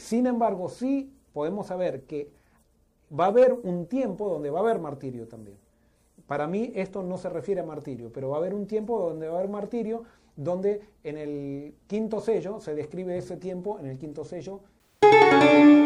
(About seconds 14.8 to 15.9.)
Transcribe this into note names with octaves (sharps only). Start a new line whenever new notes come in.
G#4
A4
F#4
C#4
D4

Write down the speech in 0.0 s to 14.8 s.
Sin embargo, sí podemos saber que va a haber un tiempo donde va a haber martirio también. Para mí esto no se refiere a martirio, pero va a haber un tiempo donde va a haber martirio, donde en el quinto sello se describe ese tiempo en el quinto sello